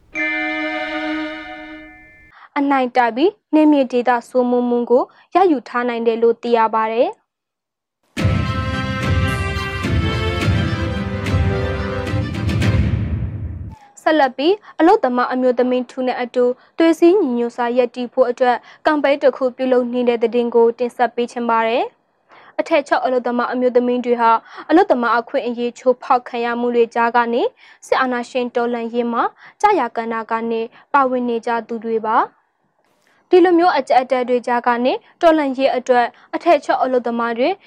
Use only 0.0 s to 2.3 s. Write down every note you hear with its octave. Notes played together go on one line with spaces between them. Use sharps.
D#4 F#5 A6 C7 D7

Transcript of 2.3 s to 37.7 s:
အနိုင်တိုက်ပြီးနေမြေဒေသစိုးမိုးမှုကိုရယူထားနိုင်တယ်လို့သိရပါတဆက်လက်ပြီးအလုတ်သမားအမျိုးသမီးထူနဲ့အတူသွေးစည်းညီညွတ်စာရက်တီဖို့အတွက်ကမ်ပိန်းတစ်ခုပြုလုပ်နေတဲ့တဲ့တင်ကိုတင်ဆက်ပေးချင်ပါတယ်။အထက်ချုပ်အလုတ်သမားအမျိုးသမီးတွေဟာအလုတ်သမားအခွင့်အရေးချိုးဖောက်ခံရမှုတွေကြားကနေစစ်အာဏာရှင်တော်လှန်ရေးမှာကြာရကန္နာကနေပါဝင်နေကြသူတွေပါ။ဒီလိုမျိုးအကြက်အတက်တွေကြားကနေတော်လန်ရေးအတွက်အထက်ချော့အလုသမားတွေ